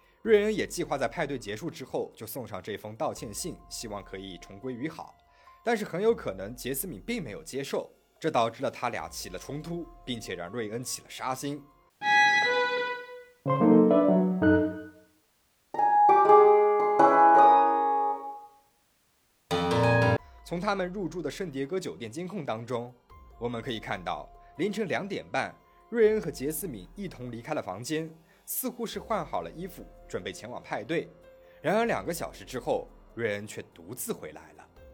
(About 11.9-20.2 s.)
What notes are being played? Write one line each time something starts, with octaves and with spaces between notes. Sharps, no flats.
G#5 B6
B4
C#3 C5 C6
F#3 A#3 D#4 A4
D4 B4 D5 E5
F#3
F#2 D#4 A4 D#5 F#6
G#5 A#5
G4 D6
G#3 G#4
C6
C#4 E4 B4 G#5
A#4 C#5 D#6
F2
A#2
G#5
G2